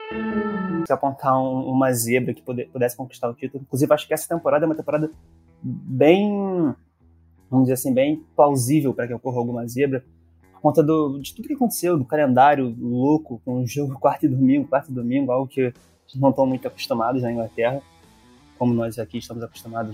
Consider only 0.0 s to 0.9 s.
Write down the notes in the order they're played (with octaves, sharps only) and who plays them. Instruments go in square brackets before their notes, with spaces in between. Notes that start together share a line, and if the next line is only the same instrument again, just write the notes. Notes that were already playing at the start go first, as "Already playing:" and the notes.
Already playing: [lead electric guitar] A4
[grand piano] A3
G#3
F#3
E3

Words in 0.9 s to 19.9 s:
que apontar um, uma zebra que pudesse conquistar o título, inclusive acho que essa temporada é uma temporada bem, vamos dizer assim, bem plausível para que ocorra alguma zebra, conta do, de tudo que aconteceu, do calendário louco, com o jogo quarto e domingo, quarto e domingo, algo que não estão muito acostumados na Inglaterra, como nós aqui estamos acostumados